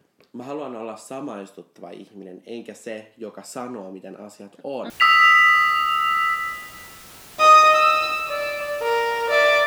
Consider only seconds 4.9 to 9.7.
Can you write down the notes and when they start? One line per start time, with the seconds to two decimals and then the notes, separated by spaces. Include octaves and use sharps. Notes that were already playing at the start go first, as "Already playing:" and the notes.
5.00 D#6 E6 B6 F7
7.40 D#5 D#6
7.75 E6
8.28 D5
8.82 A#4
9.31 D5 E5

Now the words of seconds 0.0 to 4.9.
mä haluan olla samaistuttava ihminen, enkä se, joka sanoo, miten asiat on.